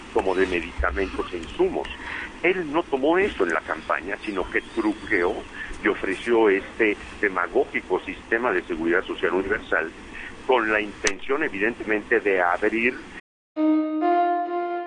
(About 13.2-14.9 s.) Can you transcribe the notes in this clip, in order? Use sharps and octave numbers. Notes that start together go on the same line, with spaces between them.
D#4
F4
F4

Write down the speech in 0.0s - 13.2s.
como de medicamentos e insumos. Él no tomó eso en la campaña, sino que truqueó y ofreció este demagógico sistema de seguridad social universal con la intención evidentemente de abrir